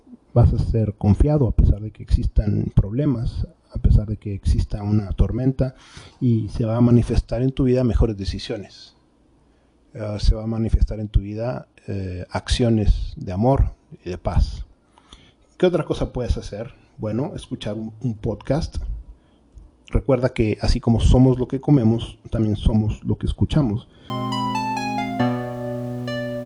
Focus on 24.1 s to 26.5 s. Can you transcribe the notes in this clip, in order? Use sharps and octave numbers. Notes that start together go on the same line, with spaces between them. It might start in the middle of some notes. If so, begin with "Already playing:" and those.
Already playing: B2 G#3 C4 C6
B5
A5
G#5
F5
B2 B3 D5
D5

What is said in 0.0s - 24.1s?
vas a ser confiado a pesar de que existan problemas, a pesar de que exista una tormenta y se va a manifestar en tu vida mejores decisiones. Eh, se va a manifestar en tu vida eh, acciones de amor y de paz. ¿Qué otra cosa puedes hacer? Bueno, escuchar un, podcast. Recuerda que así como somos lo que comemos, también somos lo que escuchamos.